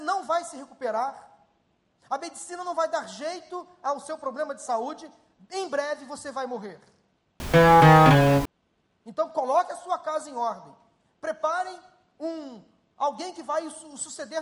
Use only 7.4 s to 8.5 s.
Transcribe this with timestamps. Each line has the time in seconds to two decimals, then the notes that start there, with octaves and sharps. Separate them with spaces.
7.54 E3
7.82 D#3
8.06 C3
8.11 C#3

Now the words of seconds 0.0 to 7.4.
não vai se recuperar. A medicina não vai dar jeito ao seu problema de saúde, em breve você vai morrer.